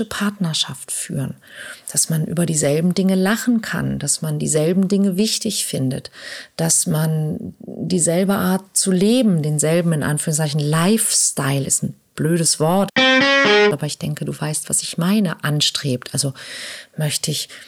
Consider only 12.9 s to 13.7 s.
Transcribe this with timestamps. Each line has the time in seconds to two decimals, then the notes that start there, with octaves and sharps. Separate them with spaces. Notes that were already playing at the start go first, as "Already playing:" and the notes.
12.98 C4
13.21 C#4
13.45 G#3 G#4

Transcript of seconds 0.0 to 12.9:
Partnerschaft führen. Dass man über dieselben Dinge lachen kann, dass man dieselben Dinge wichtig findet, dass man dieselbe Art zu leben, denselben in Anführungszeichen Lifestyle ist ein blödes Wort,